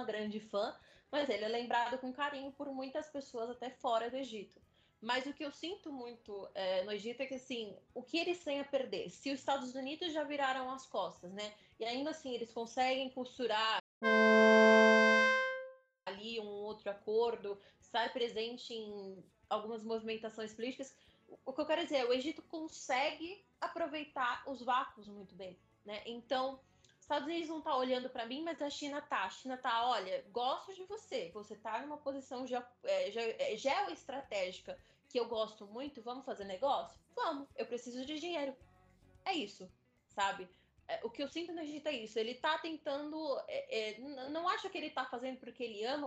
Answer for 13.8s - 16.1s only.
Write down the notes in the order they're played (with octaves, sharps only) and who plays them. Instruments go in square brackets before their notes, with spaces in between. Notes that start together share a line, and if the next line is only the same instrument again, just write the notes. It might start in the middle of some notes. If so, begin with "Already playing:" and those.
[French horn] A3 [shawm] C5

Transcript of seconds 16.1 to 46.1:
ali um outro acordo, estar presente em algumas movimentações políticas. O que eu quero dizer é, o Egito consegue aproveitar os vácuos muito bem, né? Então, os Estados Unidos não tá olhando para mim, mas a China tá. A China tá, olha, gosto de você. Você tá numa posição ge é, ge é, geoestratégica que eu gosto muito, vamos fazer negócio? Vamos, eu preciso de dinheiro. É isso, sabe? É, o que eu sinto no Egito é isso. Ele tá tentando. É, é, não acho que ele tá fazendo porque ele ama